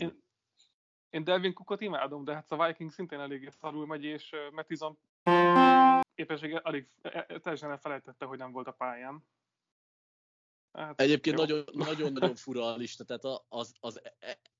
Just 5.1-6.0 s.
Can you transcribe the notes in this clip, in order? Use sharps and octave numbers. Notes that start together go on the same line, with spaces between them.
F3
C4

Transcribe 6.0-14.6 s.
éppenséggel alig e- e- teljesen elfelejtette, hogy nem volt a pályán. Hát, Egyébként jó. nagyon- nagyon-nagyon fura a lista, tehát az, az, e-